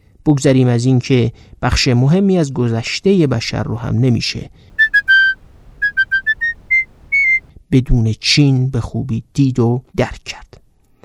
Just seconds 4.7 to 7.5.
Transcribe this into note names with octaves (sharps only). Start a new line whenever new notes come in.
A6
G#6
G6
G#6
G6
G6
A6
A#6
C7
C#7
C7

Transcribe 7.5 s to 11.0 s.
بدون چین به خوبی دید و درک کرد.